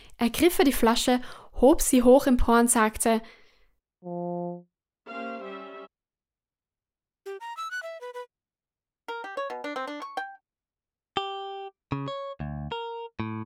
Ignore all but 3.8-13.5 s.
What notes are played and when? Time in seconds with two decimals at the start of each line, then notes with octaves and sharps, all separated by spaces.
4.05 F3
5.07 A#3 C#4 G4 C5 F5
5.44 G3 C#4 E5
7.26 G4
7.40 A#5
7.57 E6
7.71 F#6
7.83 E5
8.01 B4
8.14 B4
9.08 A#4
9.24 G4
9.37 C#5
9.50 B2
9.64 D4
9.76 C4
9.87 D4
10.02 C#6
10.17 G5
11.17 G4
11.92 C#3
12.08 C#5
12.40 D2
12.72 A#4
13.20 A2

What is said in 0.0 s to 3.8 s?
ergriff er die Flasche, hob sie hoch empor und sagte